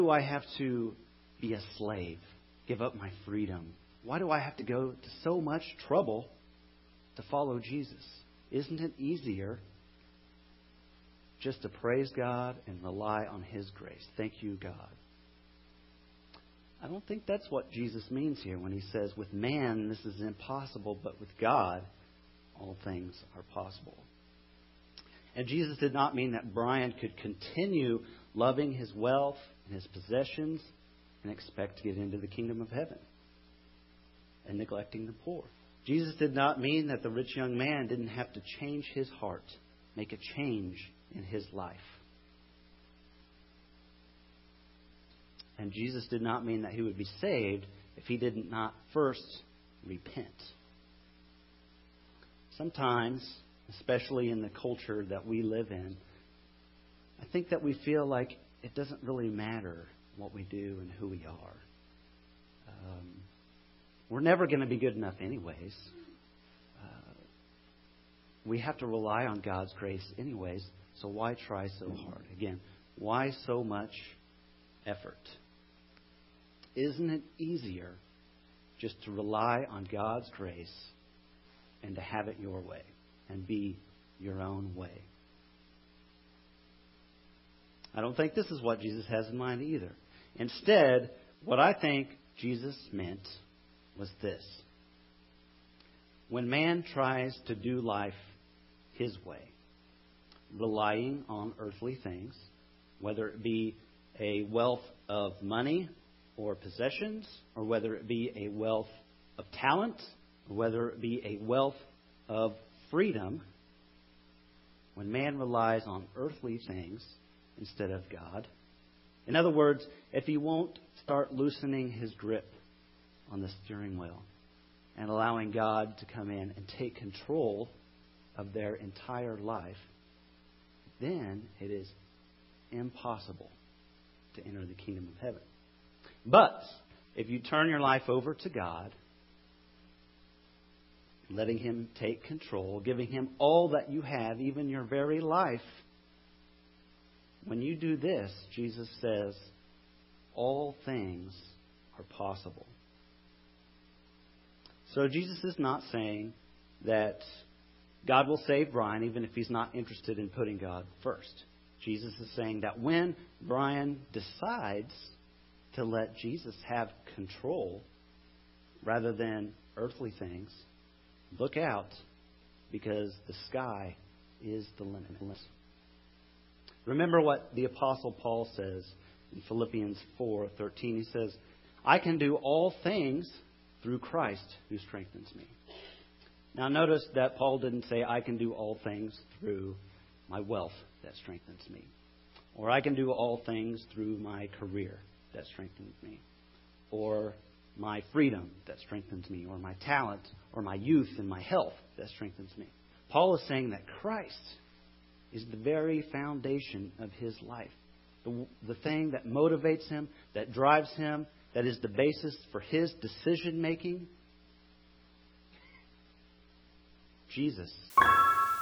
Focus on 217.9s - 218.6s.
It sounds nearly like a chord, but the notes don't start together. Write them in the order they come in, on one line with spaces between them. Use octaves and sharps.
C#6 G#6 E6